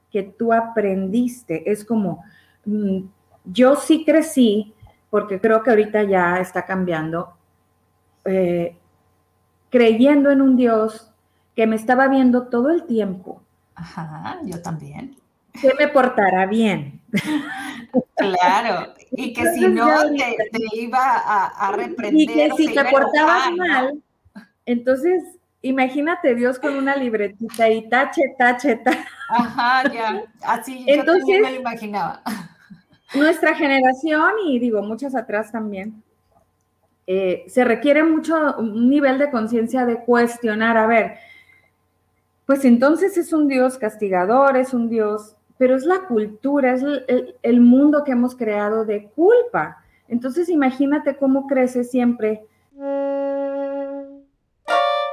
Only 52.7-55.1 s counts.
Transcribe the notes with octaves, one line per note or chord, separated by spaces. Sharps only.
C#4
C#5 D5 F5 A#5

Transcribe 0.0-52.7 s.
que tú aprendiste. Es como, mm, yo sí crecí, porque creo que ahorita ya está cambiando, eh, creyendo en un Dios que me estaba viendo todo el tiempo. Ajá, yo también. Que me portara bien. Claro, y que si no te, iba a, reprender. Y que si te portabas mal, entonces imagínate Dios con una libretita y tache, tache, tache. Ajá, ya, así Entonces, yo me lo imaginaba. Nuestra generación, y digo muchas atrás también, eh, se requiere mucho un nivel de conciencia de cuestionar, a ver, pues entonces es un Dios castigador, es un Dios, pero es la cultura, es el, el mundo que hemos creado de culpa. Entonces imagínate cómo crece siempre